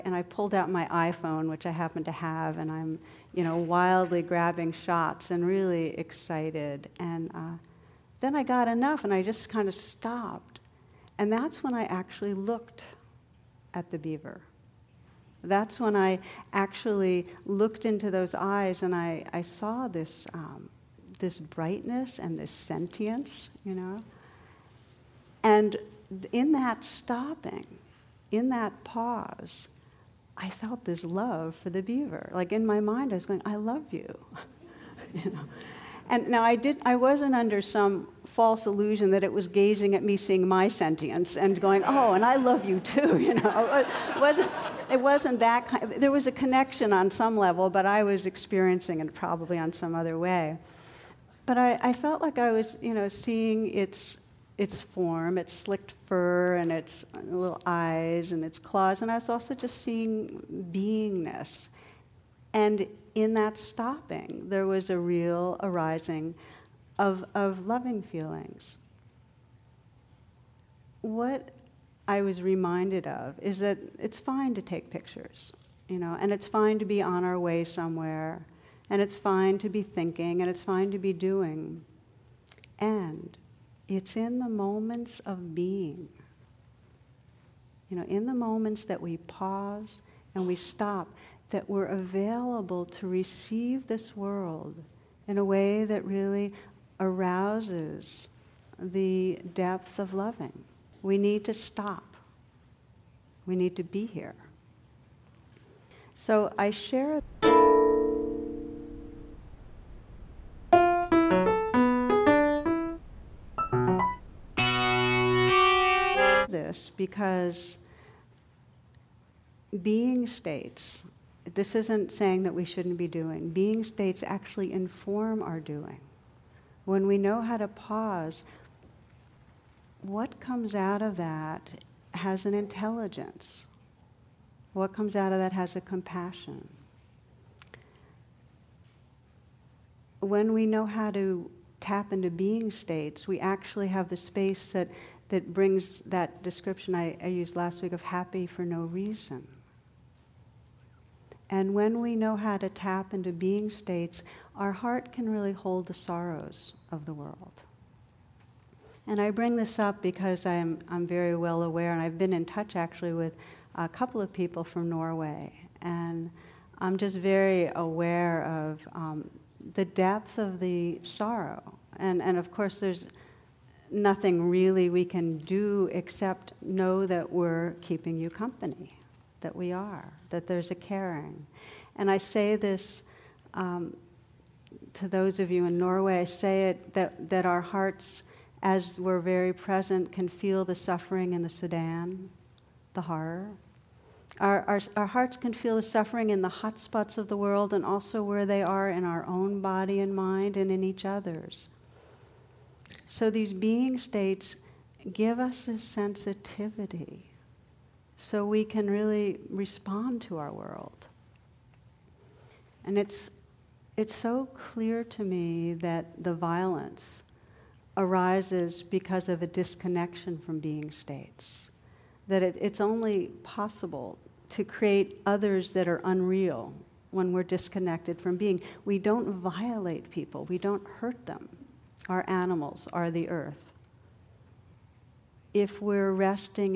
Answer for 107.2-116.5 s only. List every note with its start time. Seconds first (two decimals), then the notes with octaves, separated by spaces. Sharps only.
107.42 A#3 D4 E4 A4
110.73 F4
111.12 E4
111.31 F#3
111.46 A4
111.74 B3
112.10 G#4
112.27 D4
112.66 E4
113.58 E6
113.72 B2
113.87 F#3
113.99 B5
114.59 B2 F#4
115.49 G4 D6
116.16 G3 C4 G#4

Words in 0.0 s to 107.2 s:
and I pulled out my iPhone, which I happen to have, and I'm, you know, wildly grabbing shots and really excited. And uh, then I got enough, and I just kind of stopped, and that's when I actually looked at the beaver. That's when I actually looked into those eyes, and I I saw this um, this brightness and this sentience, you know, and in that stopping, in that pause, I felt this love for the beaver. Like in my mind, I was going, "I love you," you know. And now I did. I wasn't under some false illusion that it was gazing at me, seeing my sentience, and going, "Oh, and I love you too." You know, it wasn't. It wasn't that kind. Of, there was a connection on some level, but I was experiencing it probably on some other way. But I, I felt like I was, you know, seeing its its form, its slicked fur, and its little eyes and its claws. And I was also just seeing beingness. And in that stopping, there was a real arising of, of loving feelings. What I was reminded of is that it's fine to take pictures, you know, and it's fine to be on our way somewhere, and it's fine to be thinking, and it's fine to be doing. And it's in the moments of being. You know, in the moments that we pause and we stop, that we're available to receive this world in a way that really arouses the depth of loving. We need to stop. We need to be here. So I share